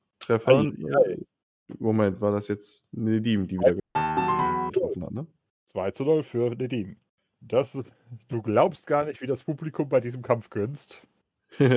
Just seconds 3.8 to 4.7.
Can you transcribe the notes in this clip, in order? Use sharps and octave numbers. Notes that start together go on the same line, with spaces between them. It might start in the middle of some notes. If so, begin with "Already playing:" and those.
D#2 A5
F#3 A5
C6
E2 B5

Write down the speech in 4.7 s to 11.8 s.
getroffen hat, ne? 2 zu 0 für Nedim. Das, du glaubst gar nicht, wie das Publikum bei diesem Kampf grinst,